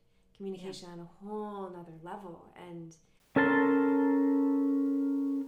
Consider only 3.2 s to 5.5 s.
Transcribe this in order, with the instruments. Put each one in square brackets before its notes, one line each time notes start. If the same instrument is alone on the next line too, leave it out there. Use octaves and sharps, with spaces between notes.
[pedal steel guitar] C#4 A4 A#4 A5 C6